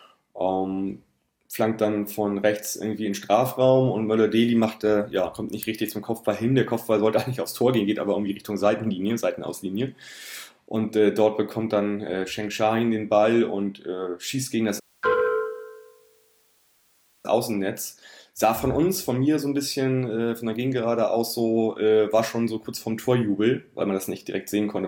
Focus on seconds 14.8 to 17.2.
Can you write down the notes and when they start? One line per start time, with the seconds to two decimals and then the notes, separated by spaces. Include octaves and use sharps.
15.03 A4 B4 C6 F6 G6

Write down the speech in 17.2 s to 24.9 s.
Außennetz sah von uns, von mir so ein bisschen, äh, von der Gegengerade aus so, äh, war schon so kurz vom Torjubel, weil man das nicht direkt sehen konnte.